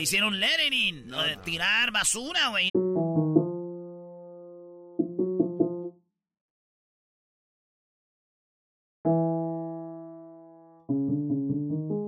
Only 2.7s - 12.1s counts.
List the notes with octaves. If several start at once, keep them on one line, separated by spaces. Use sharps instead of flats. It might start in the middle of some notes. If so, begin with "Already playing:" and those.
F#3
E3
D#3
F3
F3
F#3
F3
F3
E3
C#3
D3
C#3
D3
D#3
G#3